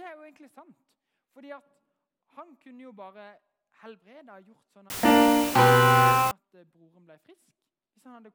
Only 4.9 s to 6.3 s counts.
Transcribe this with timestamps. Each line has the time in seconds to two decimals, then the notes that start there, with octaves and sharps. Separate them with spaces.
5.03 A#3 D4
5.55 B2 C4 G4 B4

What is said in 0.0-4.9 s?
er jo egentlig sant. Fordi at han kunne jo bare helbreda og gjort sånn